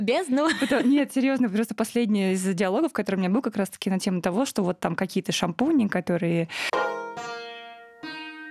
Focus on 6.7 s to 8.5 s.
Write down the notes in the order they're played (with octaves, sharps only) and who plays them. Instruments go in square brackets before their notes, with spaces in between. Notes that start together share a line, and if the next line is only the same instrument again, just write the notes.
[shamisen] E3 G#3 C5 [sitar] A#4
[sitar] A#3
D#4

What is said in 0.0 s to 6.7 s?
бездну. Нет, серьезно, просто последний из диалогов, который у меня был как раз-таки на тему того, что вот там какие-то шампуни, которые